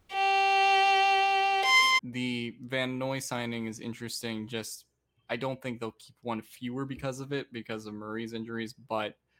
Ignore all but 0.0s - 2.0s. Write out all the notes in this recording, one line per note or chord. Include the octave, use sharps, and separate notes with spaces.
G4
C6